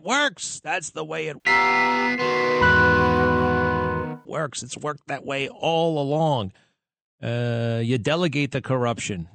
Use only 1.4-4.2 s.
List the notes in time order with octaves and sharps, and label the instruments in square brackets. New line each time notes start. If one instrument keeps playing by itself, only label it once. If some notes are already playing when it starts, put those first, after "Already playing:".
[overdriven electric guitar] B3 F4 [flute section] G4 A#5 E6 [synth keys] B6 C7
[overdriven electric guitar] D#3 B3 [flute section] F#4 B4 C6
[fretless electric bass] E2 G#2 [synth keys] B5 F#6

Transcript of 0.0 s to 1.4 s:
works. That's the way it